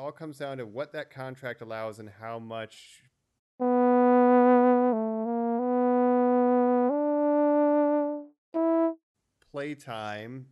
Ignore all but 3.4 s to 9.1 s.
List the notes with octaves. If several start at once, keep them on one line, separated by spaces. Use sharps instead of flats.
B3
A3
A#3
B3
D4
E4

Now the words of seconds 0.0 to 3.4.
all comes down to what that contract allows and how much